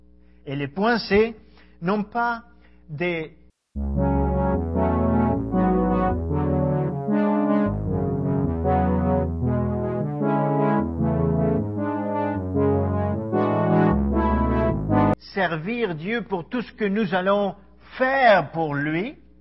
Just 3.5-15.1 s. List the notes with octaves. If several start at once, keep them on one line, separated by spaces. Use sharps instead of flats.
C#2
C#3 F#3 C#4
C#2
C#3 F#3 C#4
E2
B2 F#3 A3 C#4
E2
B2 F#3 A3 C#4
A1
G#2 F#3 B3 F#4
A1
G#2 F#3 B3 F#4
E2
D3 F#3
E2
D3 F#3
C#3
G#3 D4
C#3
G#3 D4
G#1
F#2 C#3
G#1
F#2 C#3
E2
C#3 F#3 B3
E2
C#3 F#3 B3
E2
B2 G#3
E2
B2 G#3
D3
G#3 C#4 E4
D3
G#3 C#4 E4
E2
C#3 E3 A3
E2
C#3 E3 A3
G#2
G#3 D4
G#2
G#3 D4
F#2
C#3 G#3
F#2
C#3 G#3
A2
E3 G#3 D4 F#4
A2
E3 G#3 D4 F#4
C#2
B2 A3 E4
C#2
B2 A3 E4
G#1
G#2 G#3 B3 D4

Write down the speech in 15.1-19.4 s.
servir Dieu pour tout ce que nous allons faire pour lui,